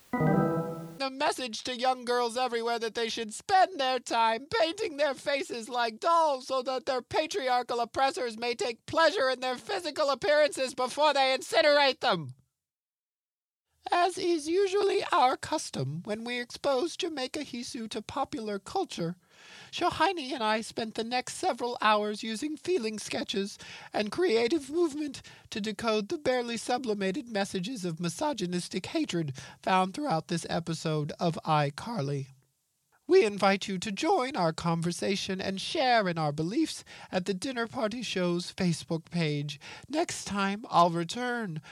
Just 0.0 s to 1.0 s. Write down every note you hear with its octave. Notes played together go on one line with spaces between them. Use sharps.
B3
D#3
G3
E3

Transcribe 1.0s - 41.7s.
the message to young girls everywhere that they should spend their time painting their faces like dolls so that their patriarchal oppressors may take pleasure in their physical appearances before they incinerate them. As is usually our custom when we expose Jamaica Hisu to popular culture, Shohini and I spent the next several hours using feeling sketches and creative movement to decode the barely sublimated messages of misogynistic hatred found throughout this episode of iCarly. We invite you to join our conversation and share in our beliefs at the Dinner Party Show's Facebook page. Next time, I'll return